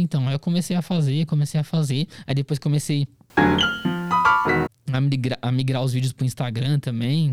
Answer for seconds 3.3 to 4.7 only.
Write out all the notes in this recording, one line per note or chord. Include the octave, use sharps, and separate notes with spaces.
F1 D3 F#3 G#5 G#6
F6 F#7 G7
F3
B5 D#6
A5 B5 C#6 D6 F6
E1 D#3 F#4 B6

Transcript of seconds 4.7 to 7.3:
a migrar, a migrar os vídeos pro Instagram também.